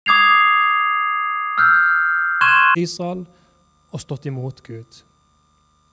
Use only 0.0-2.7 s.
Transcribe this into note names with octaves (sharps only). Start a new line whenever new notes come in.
D6 D#6 G#6 C7 F7
E6 F6 G6
C6 C#6 F#6 G#6 D#7 E7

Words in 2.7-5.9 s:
Israel og stått imot Gud.